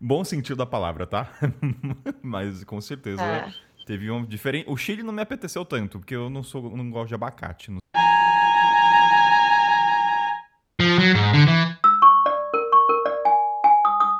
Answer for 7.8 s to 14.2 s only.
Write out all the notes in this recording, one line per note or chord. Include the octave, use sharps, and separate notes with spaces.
G#5 A#5
F3
F#3
G#2
D3
E3
E6
C#6
D5
A#4
C#6
A#4
D5
G#5
G#5
D#6
D#6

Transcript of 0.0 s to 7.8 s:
Bom sentido da palavra, tá? Mas com certeza. É. Teve um diferente. O Chile não me apeteceu tanto, porque eu não sou, não gosto de abacate, não